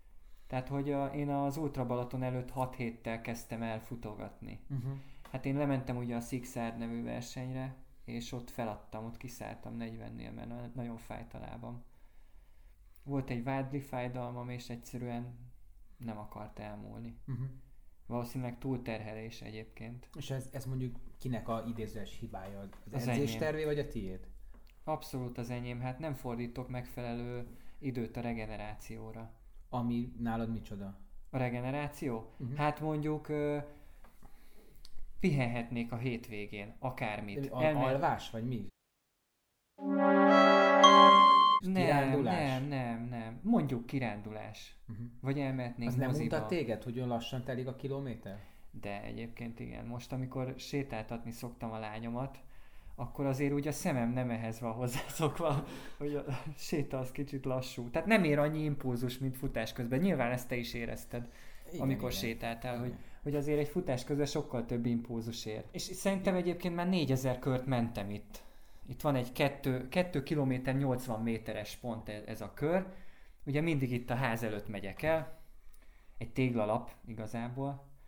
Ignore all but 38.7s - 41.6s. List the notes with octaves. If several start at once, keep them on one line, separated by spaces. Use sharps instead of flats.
G3 C#4
E5
C6 C#6